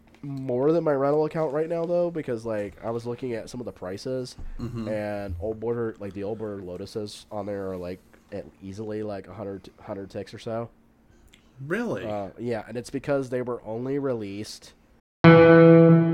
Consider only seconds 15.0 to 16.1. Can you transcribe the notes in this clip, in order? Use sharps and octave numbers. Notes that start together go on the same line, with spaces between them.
E3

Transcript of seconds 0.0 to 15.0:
more than my rental account right now though, because like I was looking at some of the prices, and old border like the old border lotuses on there are like at easily like 100 100 ticks or so. Really? Uh, yeah, and it's because they were only released